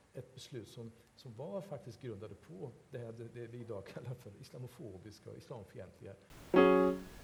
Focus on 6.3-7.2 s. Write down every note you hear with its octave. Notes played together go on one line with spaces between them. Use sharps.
F#3 C#4 G#4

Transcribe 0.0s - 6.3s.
ett beslut som, som var faktiskt grundade på det, här, det, det vi idag kallar för islamofobiska och islamfientliga